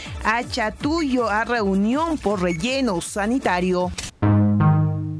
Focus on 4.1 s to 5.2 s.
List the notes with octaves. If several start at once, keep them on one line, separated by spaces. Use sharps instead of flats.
G#2
D#3